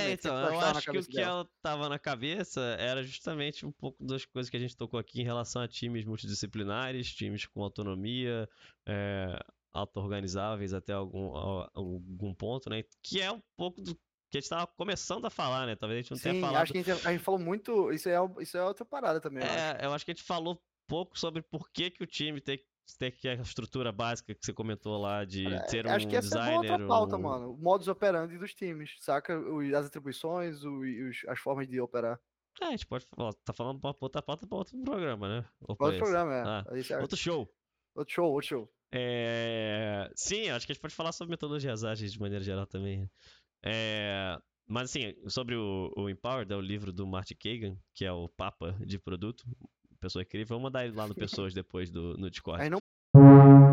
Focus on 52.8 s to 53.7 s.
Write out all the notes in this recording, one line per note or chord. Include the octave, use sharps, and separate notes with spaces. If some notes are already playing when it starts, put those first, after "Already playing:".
C#3